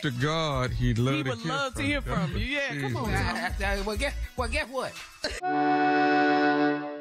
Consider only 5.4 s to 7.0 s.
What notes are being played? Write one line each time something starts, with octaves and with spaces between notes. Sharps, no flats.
D3 F#4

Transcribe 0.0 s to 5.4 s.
to God. He'd love He to would hear love to from hear from you. Yeah, come on. Uh, well, guess, well, guess what?